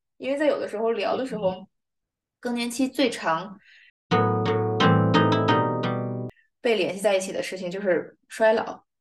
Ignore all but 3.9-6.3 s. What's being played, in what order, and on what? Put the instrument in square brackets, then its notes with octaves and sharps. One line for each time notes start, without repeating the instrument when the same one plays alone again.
[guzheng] A2 F#3 B3
A2 F#3
A2 E3 G3 C4
A2 E3 G3 D#4
E4
B2 G3 D#4
B2 G3